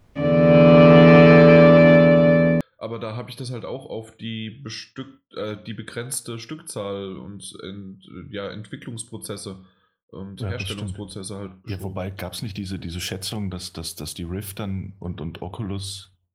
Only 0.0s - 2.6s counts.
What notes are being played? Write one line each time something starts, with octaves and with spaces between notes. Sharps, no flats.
E2 D3 D5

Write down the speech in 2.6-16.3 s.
Aber da habe ich das halt auch auf die, bestück, äh, die begrenzte Stückzahl und ent, ja, Entwicklungsprozesse und ja, Herstellungsprozesse halt. Ja, wobei gab es nicht diese, diese Schätzung, dass, dass, dass die Rift dann und, und Oculus,